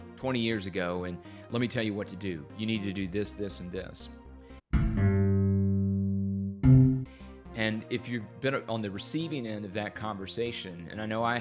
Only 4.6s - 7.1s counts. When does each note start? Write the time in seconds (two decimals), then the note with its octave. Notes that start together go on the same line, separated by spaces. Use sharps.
4.73 A2
4.97 G2
6.63 C3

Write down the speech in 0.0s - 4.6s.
20 years ago, and let me tell you what to do. You need to do this, this, and this.